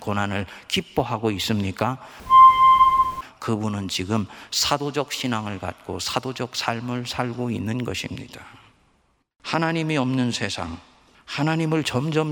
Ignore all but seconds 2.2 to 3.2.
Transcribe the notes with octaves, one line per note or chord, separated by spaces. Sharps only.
C6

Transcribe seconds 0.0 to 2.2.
고난을 기뻐하고 있습니까?